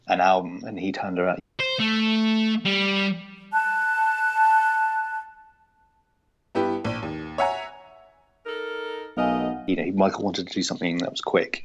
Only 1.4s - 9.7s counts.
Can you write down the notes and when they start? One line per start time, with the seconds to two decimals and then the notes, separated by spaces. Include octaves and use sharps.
1.60 C5
1.80 A3
2.65 G3
3.53 A5 F#6
6.55 G2 B3 E4 G4
6.85 A#1
7.02 D#2
7.38 C#5 E5 F#5 G#5 A#5
8.45 D#4 A4 A#4
9.17 B1 A3 A#4 D#5 F5 G#5
9.36 F#5